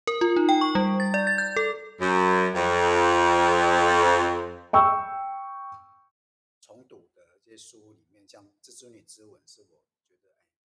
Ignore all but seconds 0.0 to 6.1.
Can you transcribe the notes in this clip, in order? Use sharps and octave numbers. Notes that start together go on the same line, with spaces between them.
A#4
F4
D#4
G5
C#6
G3
A6
D5
A6
G6
A4
F#2
F2
G5 C#6 E6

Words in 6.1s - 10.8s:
重读的这些书里面，像《蜘蛛女之吻》是我觉得，哎，